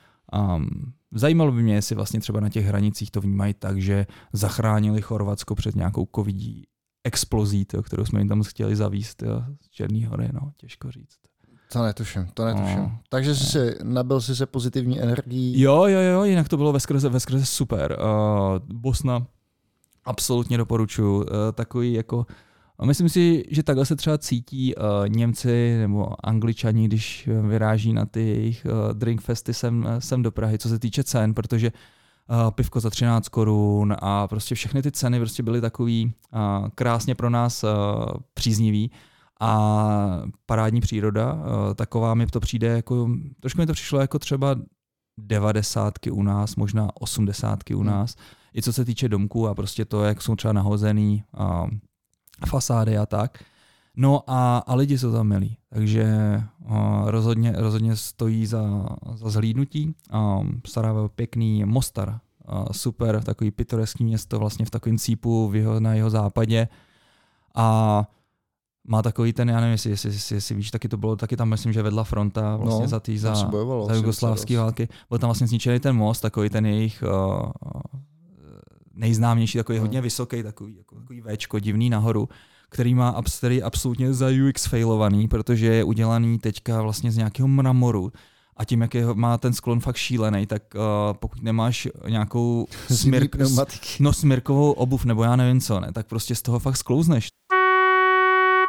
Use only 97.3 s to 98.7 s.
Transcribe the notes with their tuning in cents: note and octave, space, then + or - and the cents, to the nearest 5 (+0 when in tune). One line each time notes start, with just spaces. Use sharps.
F#4 +25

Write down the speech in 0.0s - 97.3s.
Um, zajímalo by mě, jestli vlastně třeba na těch hranicích to vnímají tak, že zachránili Chorvatsko před nějakou covidí explozí, to, kterou jsme jim tam chtěli zavíst jo, z Černý hory, no, těžko říct. To netuším, to netuším. No, Takže jsi ne. si, nabil jsi se pozitivní energií. Jo, jo, jo, jinak to bylo ve skrze, ve skrze super. Uh, Bosna absolutně doporučuji. Uh, takový jako a myslím si, že takhle se třeba cítí uh, Němci nebo Angličani, když vyráží na ty jejich uh, drinkfesty sem, sem do Prahy, co se týče cen, protože uh, pivko za 13 korun a prostě všechny ty ceny prostě byly takový krásně pro nás příznivý a parádní příroda, taková mi to přijde jako, trošku mi to přišlo jako třeba devadesátky u nás, možná osmdesátky u hmm. nás, i co se týče domků a prostě to, jak jsou třeba nahozený uh, fasády a tak. No a, a lidi jsou tam milí, takže uh, rozhodně, rozhodně stojí za, za zhlídnutí. Um, Sarajevo pěkný, Mostar, uh, super, takový pitoreský město vlastně v takovém cípu v jeho, na jeho západě. A má takový ten, já nevím, jestli, jestli, jestli, jestli víš, taky to bylo, taky tam myslím, že vedla fronta vlastně no, za tý, za, za jugoslávské války. Byl tam vlastně zničený ten most, takový ten jejich uh, nejznámější, takový no. hodně vysoký, takový, jako, takový Včko, divný nahoru který má který absolutně za UX failovaný, protože je udělaný teďka vlastně z nějakého mramoru, a tím, jak je, má ten sklon fakt šílený, tak uh, pokud nemáš nějakou smirk, no, smirkovou obuv nebo já nevím co, ne, tak prostě z toho fakt sklouzneš.